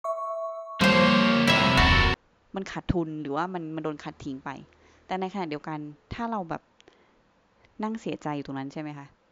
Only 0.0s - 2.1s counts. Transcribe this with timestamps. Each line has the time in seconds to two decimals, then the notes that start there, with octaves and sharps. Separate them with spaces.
0.04 E5 C#6
0.81 F3 G3 A#3 C5 C#5
1.47 F2 C3 E4 E5
1.77 D1 F2 C4 F#4 A4 A#4